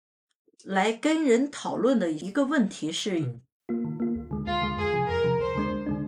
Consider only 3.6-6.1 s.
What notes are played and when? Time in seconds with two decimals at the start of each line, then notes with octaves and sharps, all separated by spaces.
3.69 A#3 F4
3.85 D#3
4.00 A#3 F4
4.16 D2
4.31 D3 G#3
4.47 D2 F4
4.61 D3 G#3
4.77 F2 G#4
4.93 C3 F3
5.09 F2 A#4
5.24 C3 F3
5.40 D2 C5
5.55 D3 G#3 D4
5.70 D2
5.86 D3 G#3 D4